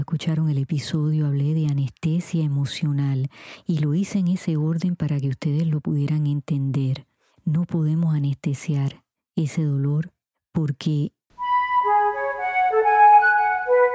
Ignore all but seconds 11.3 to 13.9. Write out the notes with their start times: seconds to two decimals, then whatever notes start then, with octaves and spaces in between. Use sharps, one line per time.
11.39 B5
11.83 G#4
12.13 C#5
12.39 F#5
12.71 A4
12.84 G#5
13.20 F#6
13.37 F#5
13.66 B4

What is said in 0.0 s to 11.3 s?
escucharon el episodio, hablé de anestesia emocional y lo hice en ese orden para que ustedes lo pudieran entender. No podemos anestesiar ese dolor porque